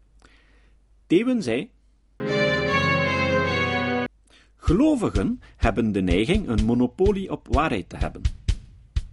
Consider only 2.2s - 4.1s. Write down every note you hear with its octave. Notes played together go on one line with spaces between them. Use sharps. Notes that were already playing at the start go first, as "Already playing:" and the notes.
Already playing: D#2 C#3 F3 G#3 C4
D5
F#2 C#3 E3 G#3 C4 C#5
C5
B2 G3 B3 C#5